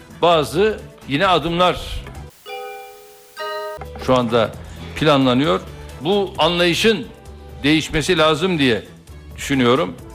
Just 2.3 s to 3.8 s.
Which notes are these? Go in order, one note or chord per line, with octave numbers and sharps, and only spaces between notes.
G#4 B4 G5
G#4 D#5 A#5 D#6 G6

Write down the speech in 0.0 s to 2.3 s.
bazı yine adımlar